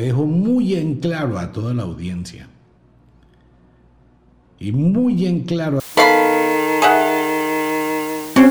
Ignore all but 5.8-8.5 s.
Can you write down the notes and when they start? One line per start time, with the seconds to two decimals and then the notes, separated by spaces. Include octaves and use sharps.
5.97 D#3 B3 A4 F5 B5
6.82 G#4 E5 F#5
8.36 C4 C#4 F#4 C5